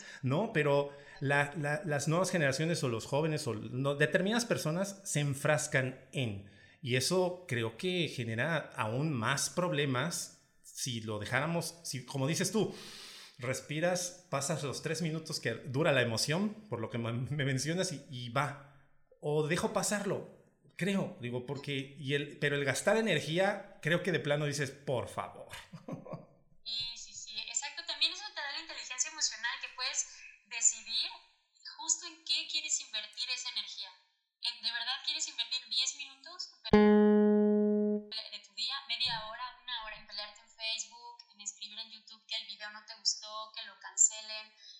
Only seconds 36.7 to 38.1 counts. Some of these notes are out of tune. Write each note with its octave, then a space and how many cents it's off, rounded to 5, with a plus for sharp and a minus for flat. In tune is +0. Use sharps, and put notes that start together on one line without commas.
G#3 +15